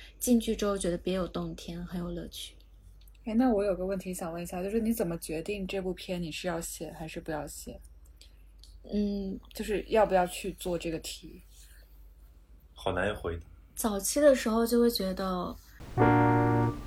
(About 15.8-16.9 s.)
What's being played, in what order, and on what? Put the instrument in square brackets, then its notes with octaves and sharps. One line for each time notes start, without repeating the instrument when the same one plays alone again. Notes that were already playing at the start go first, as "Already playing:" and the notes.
[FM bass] A#2 [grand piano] A#3 D4 F#4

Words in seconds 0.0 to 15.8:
进去之后觉得别有洞天，很有乐趣。哎，那我有个问题想问一下，就是你怎么决定这部片你是要写还是不要写？嗯，就是要不要去做这个题？好难回答。早期的时候就会觉得，